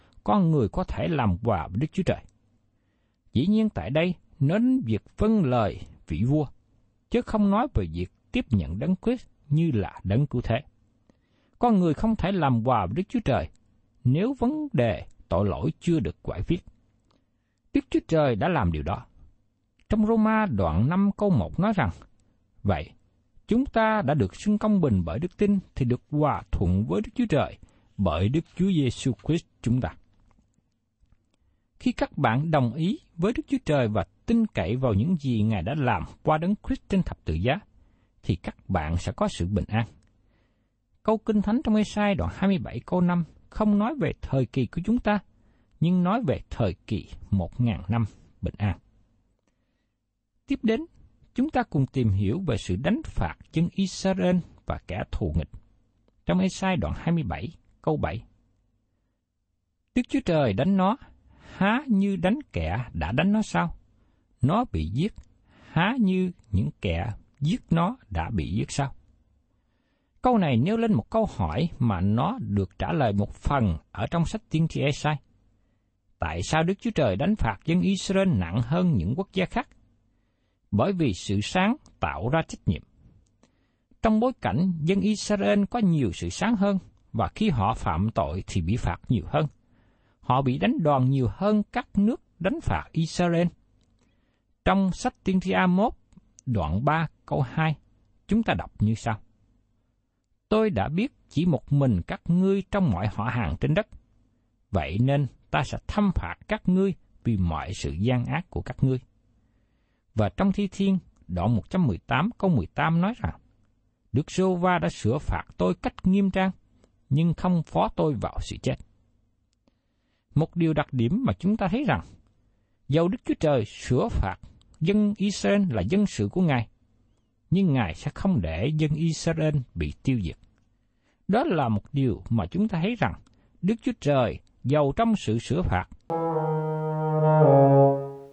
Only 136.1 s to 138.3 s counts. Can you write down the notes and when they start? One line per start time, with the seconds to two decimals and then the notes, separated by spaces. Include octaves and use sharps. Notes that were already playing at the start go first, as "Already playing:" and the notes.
Already playing: E3
136.33 D#3
137.21 D#3
137.43 C#3
137.65 C#3